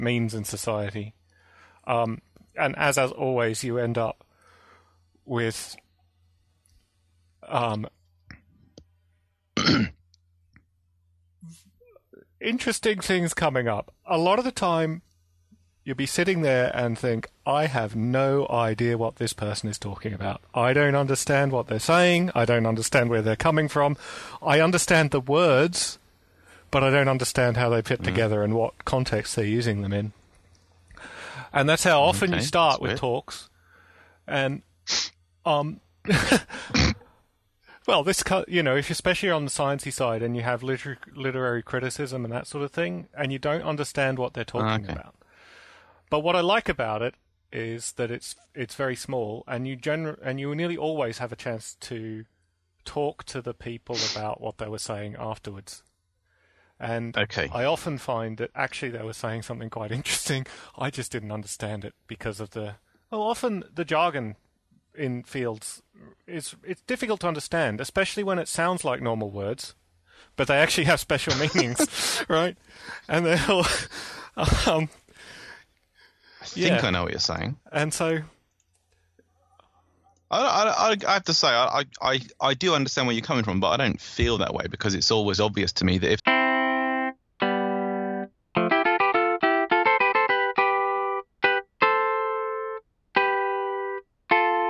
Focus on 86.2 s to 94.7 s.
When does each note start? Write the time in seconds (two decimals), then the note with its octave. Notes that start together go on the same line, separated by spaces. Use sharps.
86.27 C4 E4
87.42 G3 B3
88.57 F3 A3
88.71 E4 G4
88.85 F4 A4
89.00 G4 B4
89.14 F4 A4
89.43 E4 G4
89.71 F4 A4
89.86 A4 C5
90.00 G4 B4
90.15 A4 C5
90.29 G4 B4
90.58 G4 B4
91.44 G4 B4
91.82 A4 C5
93.16 G4 B4
94.31 F4 A4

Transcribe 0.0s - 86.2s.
means in society. Um, and as as always, you end up with um, interesting things coming up. A lot of the time, you'll be sitting there and think, I have no idea what this person is talking about. I don't understand what they're saying. I don't understand where they're coming from. I understand the words, but I don't understand how they fit together and what context they're using them in. And that's how often you start with weird. talks. And um, well, this you know, if especially on the sciencey side and you have liter- literary criticism and that sort of thing, and you don't understand what they're talking okay. about. But what I like about it is that it's it's very small, and you gener- and you nearly always have a chance to talk to the people about what they were saying afterwards. And Okay. I often find that actually they were saying something quite interesting. I just didn't understand it because of the well, often the jargon in fields is it's difficult to understand, especially when it sounds like normal words, but they actually have special meanings, right? And they'll um, I think Yeah. I know what you're saying. and so I, I, I, I have to say, I, I, I do understand where you're coming from, but I don't feel that way because it's always obvious to me that if